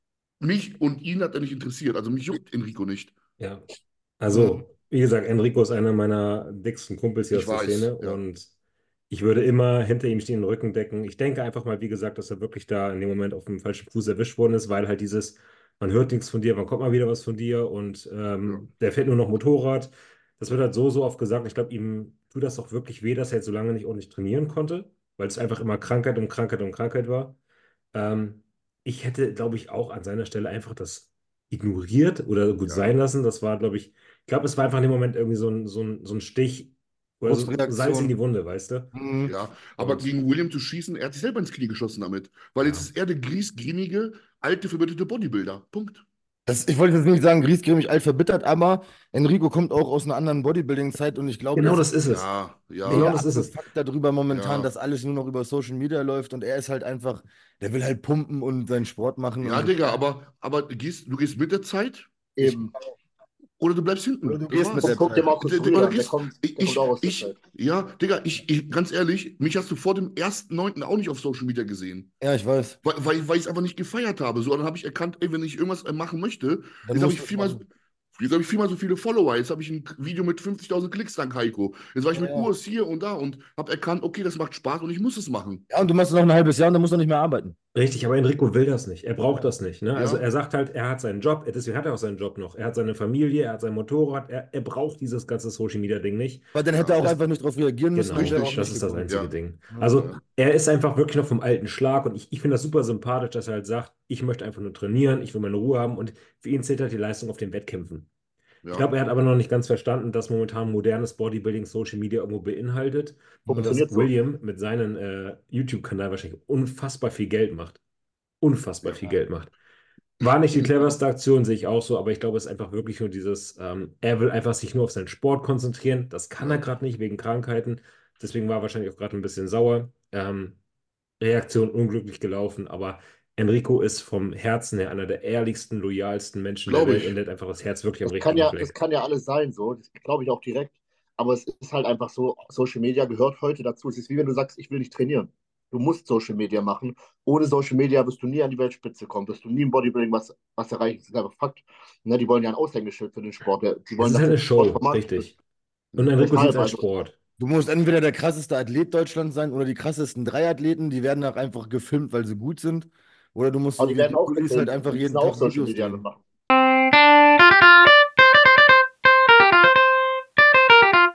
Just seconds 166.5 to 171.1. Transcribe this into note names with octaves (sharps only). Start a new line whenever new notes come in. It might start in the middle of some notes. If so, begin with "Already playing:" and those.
Already playing: C4
D4
F4
G4
F4
D5
C5
D5
C5
D5
C5
C5
A#4
G4
F4
C5
C5
D5
C5
A#4
G4
F4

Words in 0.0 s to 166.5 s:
mich und ihn hat er nicht interessiert. Also mich juckt Enrico nicht. Ja. Also, wie gesagt, Enrico ist einer meiner dicksten Kumpels hier Ich aus der weiß, Szene ja. und ich würde immer hinter ihm stehen, den Rücken decken. Ich denke einfach mal, wie gesagt, dass er wirklich da in dem Moment auf dem falschen Fuß erwischt worden ist, weil halt dieses, man hört nichts von dir, wann kommt mal wieder was von dir und ähm, der fährt nur noch Motorrad. Das wird halt so, so oft gesagt. Ich glaube, ihm tut das auch wirklich weh, dass er jetzt so lange nicht ordentlich trainieren konnte, weil es einfach immer Krankheit um Krankheit um Krankheit war. Ähm, ich hätte, glaube ich, auch an seiner Stelle einfach das ignoriert oder gut Ja. sein lassen. Das war, glaube ich, ich glaube, es war einfach in dem Moment irgendwie so ein, so ein, so ein Stich oder so. Salz in die Wunde, weißt du? Mhm. Ja, aber Und- gegen William zu schießen, er hat sich selber ins Knie geschossen damit. Weil jetzt Ja. ist er der griesgrämige, alte, verbitterte Bodybuilder. Punkt. Das, ich wollte jetzt nicht sagen, griesgrämig alt verbittert, aber Enrico kommt auch aus einer anderen Bodybuilding-Zeit und ich glaube, Genau das das ist es. Ja, ja. Genau das ist es. abgefuckt darüber momentan, Ja. dass alles nur noch über Social Media läuft und er ist halt einfach, der will halt pumpen und seinen Sport machen. Ja, Digga, aber, aber du gehst, du gehst mit der Zeit Eben. Oder du bleibst hinten. Oder du gehst mit der Markus kommt, Ich, der kommt auch aus der ich, Zeit. ja, Digga, ich, ich, ganz ehrlich, mich hast du vor dem 1.9. auch nicht auf Social Media gesehen. ja, ich weiß. Weil, weil, weil ich es einfach nicht gefeiert habe. So, dann habe ich erkannt, ey, wenn ich irgendwas äh, machen möchte, Dann jetzt habe ich viermal, machen. jetzt habe ich viermal so viele Follower. Jetzt habe ich ein Video mit 50.000 Klicks dank Heiko. Jetzt war ich mit Ja. Urs hier und da und habe erkannt, okay, das macht Spaß und ich muss es machen. Ja, und du machst noch ein halbes Jahr und dann musst du nicht mehr arbeiten. Richtig, aber Enrico will das nicht. Er braucht das nicht. Ne? Also Ja. er sagt halt, er hat seinen Job, deswegen hat er auch seinen Job noch. Er hat seine Familie, er hat sein Motorrad, er, er braucht dieses ganze Social Media Ding nicht. Weil dann hätte er auch das- einfach nicht darauf reagieren müssen. Genau, richtig, das ist das einzige Ja. Ding. Ja. Also er ist einfach wirklich noch vom alten Schlag und ich, ich finde das super sympathisch, dass er halt sagt, ich möchte einfach nur trainieren, ich will meine Ruhe haben und für ihn zählt halt die Leistung auf den Wettkämpfen. Ja. Ich glaube, er hat aber noch nicht ganz verstanden, dass momentan modernes Bodybuilding Social Media irgendwo beinhaltet und dass so. William mit seinem äh, YouTube-Kanal wahrscheinlich unfassbar viel Geld macht. Unfassbar Ja. viel Geld macht. War nicht die cleverste Aktion, sehe ich auch so, aber ich glaube, es ist einfach wirklich nur dieses, ähm, er will einfach sich nur auf seinen Sport konzentrieren. Das kann er gerade nicht wegen Krankheiten. Deswegen war er wahrscheinlich auch gerade ein bisschen sauer. Ähm, Reaktion unglücklich gelaufen, aber Enrico ist vom Herzen her einer der ehrlichsten, loyalsten Menschen der Glaube Welt ich. und der hat einfach das Herz wirklich am Das kann richtigen ja, Fleck. das kann ja alles sein, so. Das glaube ich auch direkt. Aber es ist halt einfach so, Social Media gehört heute dazu. Es ist wie wenn du sagst, ich will nicht trainieren. Du musst Social Media machen. Ohne Social Media wirst du nie an die Weltspitze kommen, wirst du nie im Bodybuilding was, was erreichen. Das ist einfach Fakt. Ne, die wollen ja ein Aushängeschild für den Sport. Die wollen, ist dass halt eine der Sport Show, richtig. Und Enrico sieht als also- Sport. Du musst entweder der krasseste Athlet Deutschlands sein oder die krassesten drei Athleten, die werden auch einfach gefilmt, weil sie gut sind. Oder du musst Aber so die werden auch Ulis gefilmt. halt einfach die jeden müssen auch Tag Social Videos Media dann machen.